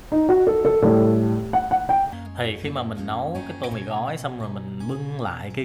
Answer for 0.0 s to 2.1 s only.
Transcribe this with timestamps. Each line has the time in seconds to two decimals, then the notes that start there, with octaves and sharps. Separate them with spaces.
0.12 D#4
0.29 F#4
0.47 A4
0.65 A4
0.82 A2 G3 A4
1.53 F#5
1.71 F#5
1.89 G5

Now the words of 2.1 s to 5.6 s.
Thì khi mà mình nấu cái tô mì gói xong rồi mình bưng lại cái